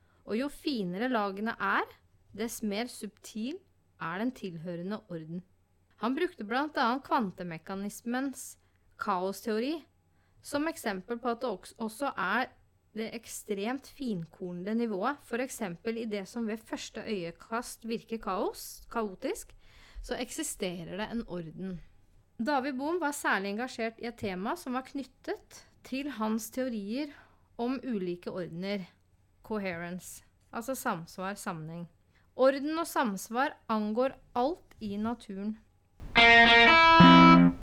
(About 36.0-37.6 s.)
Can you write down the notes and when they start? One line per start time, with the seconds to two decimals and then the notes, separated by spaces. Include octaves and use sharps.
36.17 A#3
36.46 A#3
36.67 E4
37.00 F3 C4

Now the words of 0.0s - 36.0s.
og jo finere lagene er, dess mer subtil er den tilhørende orden. Han brukte bl.a. kvantemekanismens kaosteori som eksempel på at det også er det ekstremt finkornede nivået, f.eks. i det som ved første øyekast virker kaos, kaotisk, så eksisterer det en orden. David Bohm var særlig engasjert i et tema som var knyttet til hans teorier om ulike ordener, coherence, altså samsvar, sammenheng. Orden og samsvar angår alt i naturen.